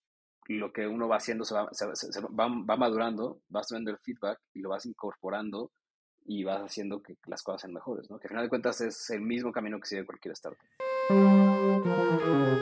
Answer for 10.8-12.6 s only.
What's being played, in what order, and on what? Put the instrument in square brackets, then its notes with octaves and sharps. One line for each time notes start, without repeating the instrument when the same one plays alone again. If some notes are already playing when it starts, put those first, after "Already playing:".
Already playing: [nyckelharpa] C5
[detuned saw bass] G3
[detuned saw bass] F3 [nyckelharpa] A#4
[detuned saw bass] F3
E3
[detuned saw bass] E3 [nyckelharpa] G#4
[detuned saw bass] C#3
C3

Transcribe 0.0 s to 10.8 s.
lo que uno va haciendo se va, va, madurando, vas teniendo el feedback y lo vas incorporando y vas haciendo que las cosas sean mejores, ¿no? Que al final de cuentas es el mismo camino que sigue cualquier startup.